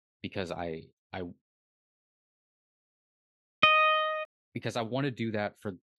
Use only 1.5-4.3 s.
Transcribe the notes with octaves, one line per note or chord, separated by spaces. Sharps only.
D#5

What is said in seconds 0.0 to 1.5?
because I I